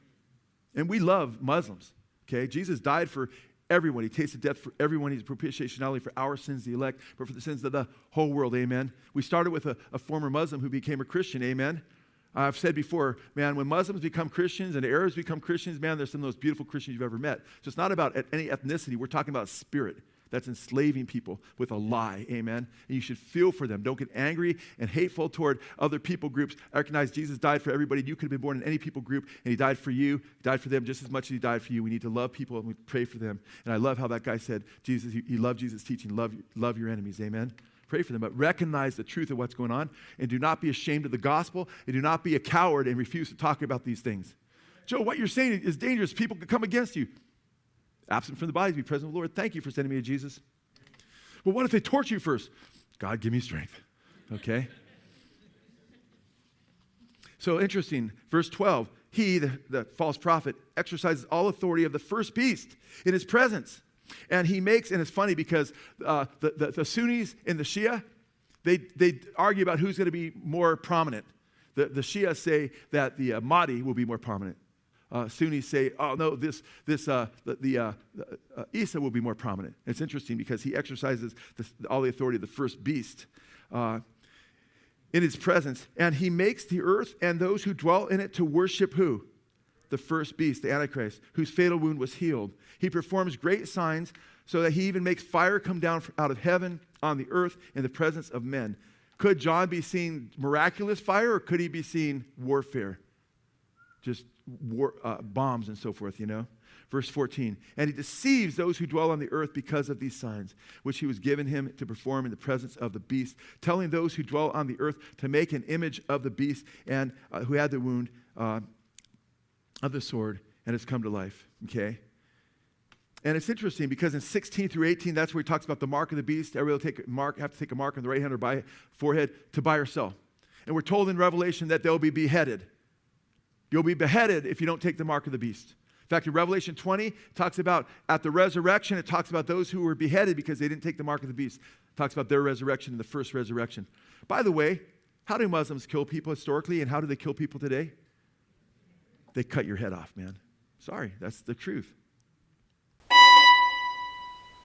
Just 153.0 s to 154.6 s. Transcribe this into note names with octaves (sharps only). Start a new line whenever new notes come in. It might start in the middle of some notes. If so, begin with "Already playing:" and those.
B5